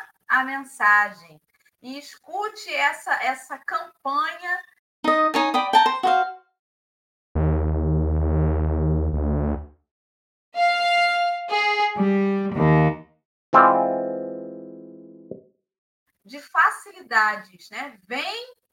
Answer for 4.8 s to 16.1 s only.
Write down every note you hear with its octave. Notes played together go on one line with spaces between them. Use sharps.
D#4 D#5
D#4 C#5 G#5
D5 G5 B5 D#6
G5 A5 A#5
C5
F#4 C5 F5
D#2
D2
F5
G#4
G3
D#2
E3 G#3 C4 F4 D5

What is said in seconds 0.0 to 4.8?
a mensagem e escute essa essa campanha